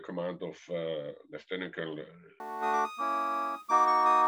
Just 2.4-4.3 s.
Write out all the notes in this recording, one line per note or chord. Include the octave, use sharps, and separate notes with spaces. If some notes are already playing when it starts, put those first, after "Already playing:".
Already playing: A3 D4 F#4
D#6
D6
D#6
A#3 C#4 E4
A#3 D#4 F#4 D6
C#6
D#6